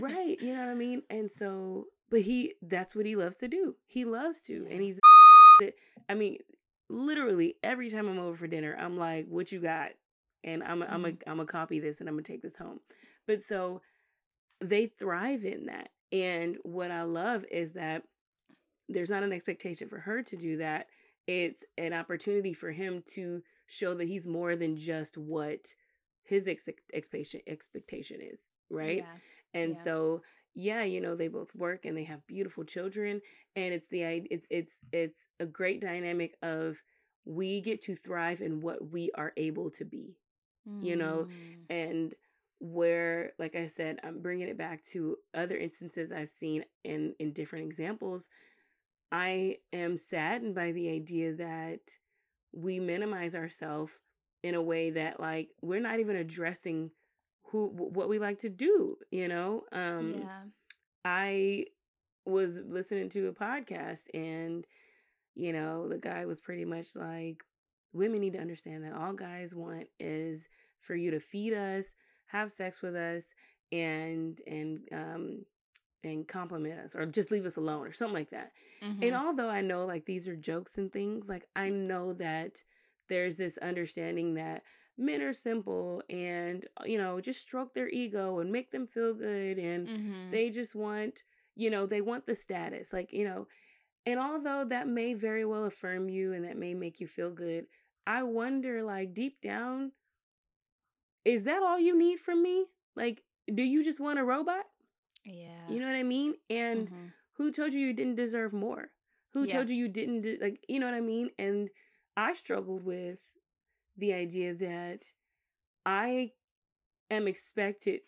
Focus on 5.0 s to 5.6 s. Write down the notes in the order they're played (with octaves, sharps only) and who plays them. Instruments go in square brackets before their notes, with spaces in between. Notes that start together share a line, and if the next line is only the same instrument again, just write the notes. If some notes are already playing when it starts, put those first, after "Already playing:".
[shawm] D#6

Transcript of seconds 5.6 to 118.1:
a I mean, literally every time I'm over for dinner, I'm like, what you got? And I'm a, mm-hmm. I'm a I'm a copy this and I'm gonna take this home. But so they thrive in that. And what I love is that there's not an expectation for her to do that it's an opportunity for him to show that he's more than just what his ex- expectation expectation is right yeah. and yeah. so yeah you know they both work and they have beautiful children and it's the it's it's it's a great dynamic of we get to thrive in what we are able to be mm. you know mm. and where like i said i'm bringing it back to other instances i've seen in in different examples I am saddened by the idea that we minimize ourselves in a way that like we're not even addressing who what we like to do, you know? Um yeah. I was listening to a podcast and you know, the guy was pretty much like women need to understand that all guys want is for you to feed us, have sex with us and and um and compliment us or just leave us alone or something like that. Mm-hmm. And although I know like these are jokes and things, like I know that there's this understanding that men are simple and uh, you know just stroke their ego and make them feel good and mm-hmm. they just want you know they want the status like you know and although that may very well affirm you and that may make you feel good i wonder like deep down is that all you need from me like do you just want a robot yeah. You know what I mean? And mm-hmm. who told you you didn't deserve more? Who yeah. told you you didn't de- like you know what I mean? And I struggled with the idea that I am expected